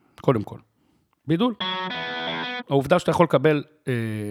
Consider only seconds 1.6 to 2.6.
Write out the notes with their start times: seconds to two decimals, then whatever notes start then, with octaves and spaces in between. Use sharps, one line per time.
1.61 F#3
1.90 E2 B3
2.27 E2
2.43 B3